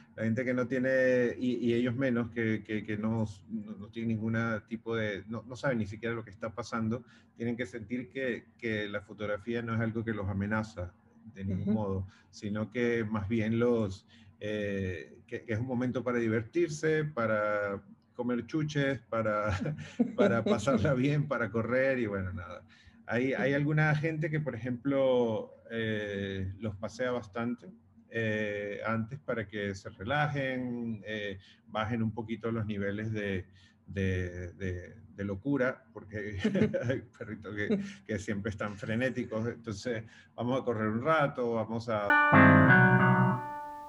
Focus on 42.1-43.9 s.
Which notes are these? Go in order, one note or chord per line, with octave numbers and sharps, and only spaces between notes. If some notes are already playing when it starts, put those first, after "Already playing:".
Already playing: D4 D5
G2 D#3 G#3 C4 E4
C2 B2 F#3
C2 B2 F#3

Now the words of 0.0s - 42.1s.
la gente que no tiene, y, ellos menos, que, que, no, no, tienen ningún tipo de, no, no, saben ni siquiera lo que está pasando, tienen que sentir que, que la fotografía no es algo que los amenaza, de ningún modo, sino que más bien los, eh, que, es un momento para divertirse, para comer chuches, para, para pasarla bien, para correr y bueno, nada. Hay, hay alguna gente que, por ejemplo, eh, los pasea bastante. Eh, antes para que se relajen, bajen un poquito los niveles de, de, locura, porque hay perritos que, que, siempre están frenéticos, entonces vamos a correr un rato, vamos a